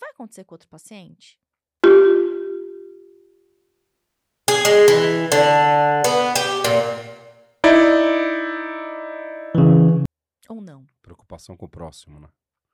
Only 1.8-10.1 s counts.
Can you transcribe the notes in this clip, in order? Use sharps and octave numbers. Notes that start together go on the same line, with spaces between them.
F4 G4
G#4
G#3
E3
D3
B3
G4
A#2
D#4 E4 D5
C#3 E3